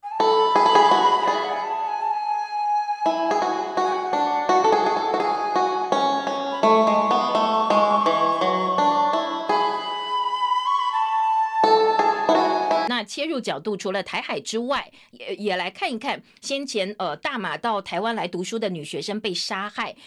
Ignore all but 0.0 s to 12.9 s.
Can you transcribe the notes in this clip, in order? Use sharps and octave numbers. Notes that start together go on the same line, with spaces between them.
G#5
A5
A4 B5
G#4
A4
G#4
F#4
G#4 D5
E5
F#5
G#5
A5
G#5
A5
G#5
E4
G#4
F#4
F#4 F#5
G#5
F#5
D4
F#4
A4
G#4
G#4
A4
F#4
G#4 G#5
F#4
C#4
C#4
B5
A3 C#6
G#3
B3
A3
G#3
E3
F#3
D4
E4
G#4 B5
C#6
B5
A5
A4
G#4
E4 F#5
F#4 G#5
E4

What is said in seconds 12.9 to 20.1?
那切入角度除了台海之外，也也来看一看先前呃大马到台湾来读书的女学生被杀害。